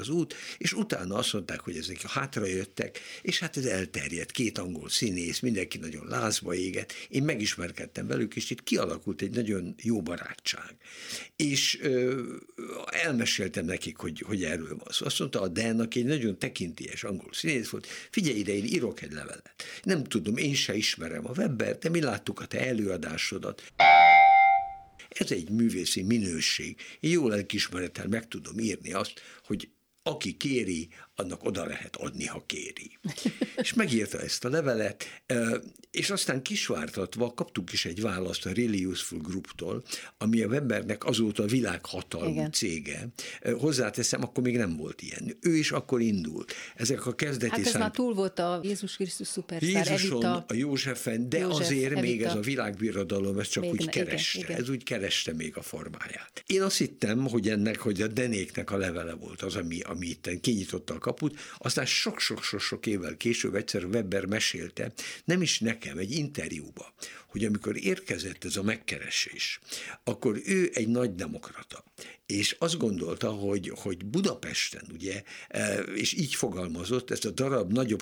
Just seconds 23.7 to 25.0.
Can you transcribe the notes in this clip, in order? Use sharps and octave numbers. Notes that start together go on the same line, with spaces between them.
F5 G5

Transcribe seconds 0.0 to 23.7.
az út, és utána azt mondták, hogy ezek hátra jöttek, és hát ez elterjedt, két angol színész, mindenki nagyon lázba éget, én megismerkedtem velük, velük, és itt kialakult egy nagyon jó barátság. És ö, elmeséltem nekik, hogy, hogy erről van szó. Azt mondta, a Dan, aki egy nagyon tekintélyes angol színész volt, figyelj ide, én írok egy levelet. Nem tudom, én se ismerem a Weber, de mi láttuk a te előadásodat.